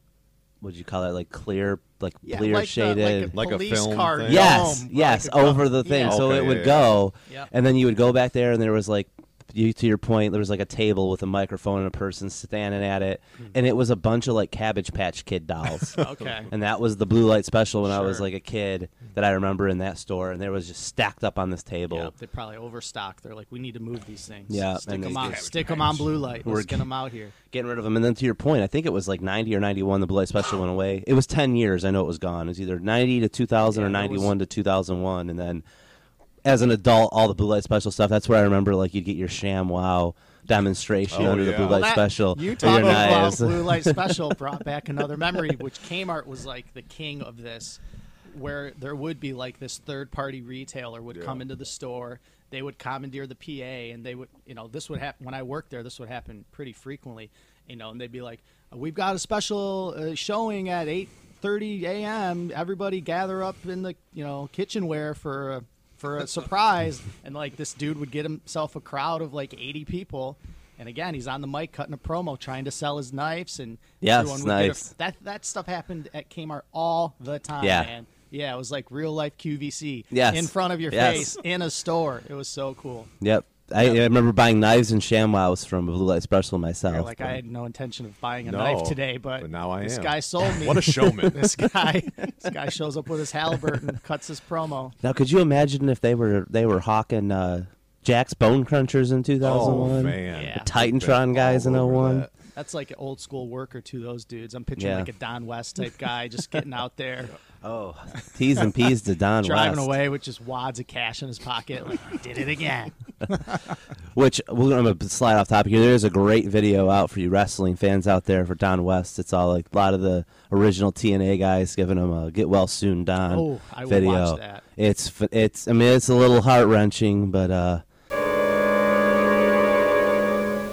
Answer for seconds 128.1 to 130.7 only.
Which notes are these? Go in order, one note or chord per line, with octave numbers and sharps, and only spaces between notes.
D2 G#2 G#3 B4 C#5 D5